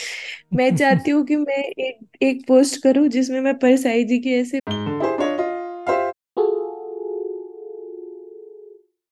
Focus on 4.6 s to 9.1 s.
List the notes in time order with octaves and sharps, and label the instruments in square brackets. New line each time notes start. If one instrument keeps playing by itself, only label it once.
[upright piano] G#2 G7
D3
E4 G4 G#4 C5
D4 F4 C#5 D#5
F4 D#5
F4 G4 C5 E5 F5
[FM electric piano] F4 F#4 G#4 A4